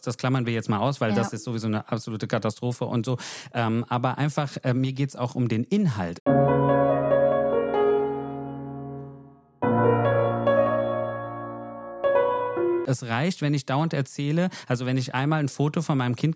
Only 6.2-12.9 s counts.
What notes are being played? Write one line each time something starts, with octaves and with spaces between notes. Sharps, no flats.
D#2 C#3 C#5
B4
C#5
D#5
C#5
C#5
A#4
G#4
A#1 A#2 B4
B4
A#4
C#5
C#5
D#5
C#5
C#5
B4
F4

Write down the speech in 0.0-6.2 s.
Das klammern wir jetzt mal aus, weil Ja. das ist sowieso eine absolute Katastrophe und so. Ähm, aber einfach äh, mir geht's auch um den Inhalt.